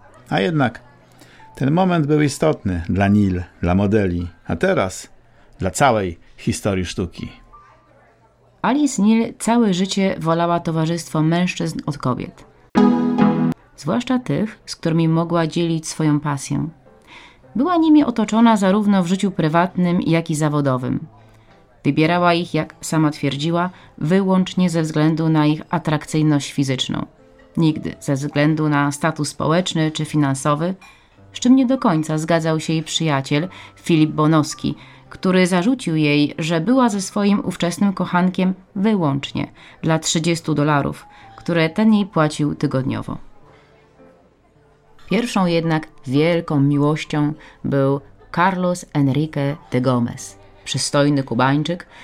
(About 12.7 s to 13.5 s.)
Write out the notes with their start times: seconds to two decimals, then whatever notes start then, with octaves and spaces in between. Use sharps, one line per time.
12.75 E3 G#3 B3 G#4
13.18 E3 G#3 B3 G#4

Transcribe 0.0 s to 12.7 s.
A jednak ten moment był istotny dla Nil, dla modeli, a teraz dla całej historii sztuki. Alice Neal całe życie wolała towarzystwo mężczyzn od kobiet,